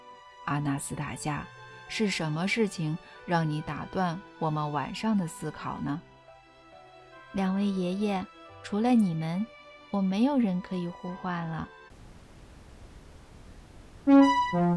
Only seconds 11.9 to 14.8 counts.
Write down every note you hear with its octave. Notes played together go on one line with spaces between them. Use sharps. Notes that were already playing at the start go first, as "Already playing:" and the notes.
C#4
B5
F3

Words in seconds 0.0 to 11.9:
：“阿纳斯塔夏，是什么事情让你打断我们晚上的思考呢？”两位爷爷，除了你们，我没有人可以呼唤了，